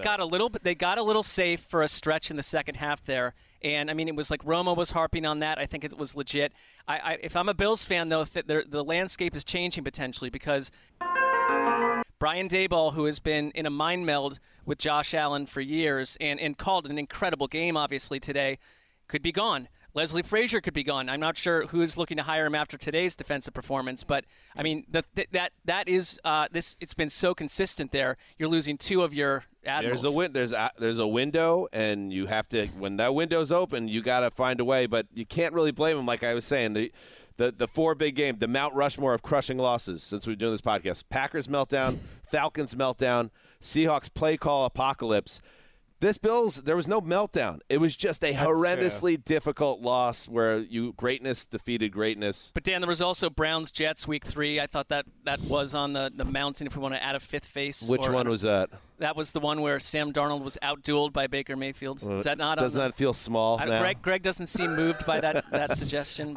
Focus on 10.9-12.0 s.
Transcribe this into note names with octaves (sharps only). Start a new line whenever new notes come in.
F4
C5
A#4
C#3
A#3
B5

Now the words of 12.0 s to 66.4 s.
Brian Daboll, who has been in a mind meld with Josh Allen for years and and called an incredible game, obviously today, could be gone. Leslie Frazier could be gone. I'm not sure who's looking to hire him after today's defensive performance, but I mean the, that that is uh, this. It's been so consistent there. You're losing two of your admirals. There's a win- there's a, there's a window, and you have to when that window's open, you got to find a way. But you can't really blame him. Like I was saying, the the the four big game, the Mount Rushmore of crushing losses since we've been doing this podcast: Packers meltdown, Falcons meltdown, Seahawks play call apocalypse. This Bills, there was no meltdown. It was just a horrendously difficult loss where you greatness defeated greatness. But Dan, there was also Browns Jets week three. I thought that that was on the, the mountain. If we want to add a fifth face, Which one was that? That was the one where Sam Darnold was outdueled by Baker Mayfield. Is that not? Doesn't the- that feel small? Greg, Greg doesn't seem moved by that that suggestion.